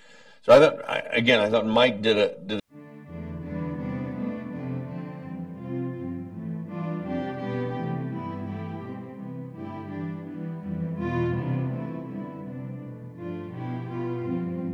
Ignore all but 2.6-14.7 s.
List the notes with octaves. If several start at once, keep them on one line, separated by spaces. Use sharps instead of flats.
D3 A3 D4
E2 D3 A3 D4
E2 D3 G3 B3 D4
C3 G3 B3 D4
B2 A3 D4
F2 C3 F3 A3 D4
D3 F3 C4
F2 E3 G3
C3 F3 C4 F4
G2 F3 C4
A2 E3 A3
E3 G3 D4 F4
F2 C3 G3 D4 G4
B2 B3 D4 G4
C3 E3 A3
G2 E3 G3 B3 E4
E3 A3 E4 G4
B2 G3 C4
C3 E3 B3
G2 D3 A3 E4 G4
E3 G3 D4
E3 G3 B3
F2 E3 G3
E2 B2 B3 F4
C3 E3 G3 B3 D4
E3 A3 E4
F2 D3 G3 B3 E4
C3 G3 D4
E2 B2 A3
G2 F3 A3 D4 F4
B2 B3 E4 G4
B2 B3 F4
G2 F3 C4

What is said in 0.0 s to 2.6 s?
So I thought, again, I thought Mike did a did